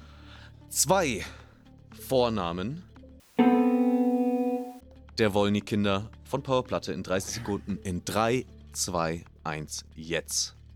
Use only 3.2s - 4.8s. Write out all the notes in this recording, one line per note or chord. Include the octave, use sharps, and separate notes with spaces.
B3 C4 A4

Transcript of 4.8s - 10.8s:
der Wollny-Kinder von Powerplatte in 30 Sekunden in 3, 2, 1, jetzt.